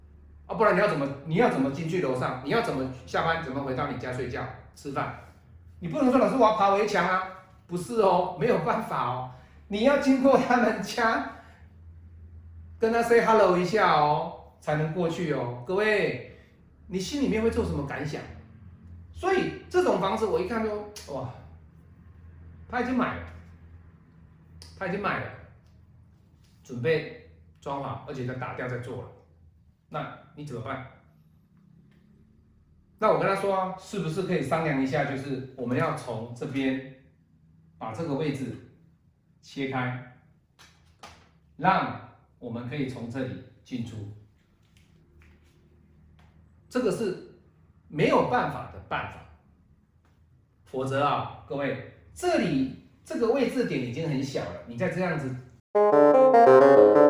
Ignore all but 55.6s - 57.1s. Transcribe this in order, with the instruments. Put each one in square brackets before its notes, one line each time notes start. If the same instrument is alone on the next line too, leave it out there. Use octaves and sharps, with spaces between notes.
[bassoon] G#3
D3
C4
A#3
C3
C#3
G#2
D3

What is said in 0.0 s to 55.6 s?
啊，不然你要怎么你要怎么进去楼上？你要怎么下班？怎么回到你家睡觉吃饭？你不能说老师我要爬围墙啊，不是哦，没有办法哦，你要经过他们家，跟他 say hello 一下哦，才能过去哦。各位，你心里面会做什么感想？所以这种房子我一看就哇，他已经买了，他已经买了，准备装好，而且在打掉再做了，那你怎么办？那我跟他说，是不是可以商量一下？就是我们要从这边把这个位置切开，让我们可以从这里进出，这个是。没有办法的办法，否则啊，各位，这里这个位置点已经很小了，你再这样子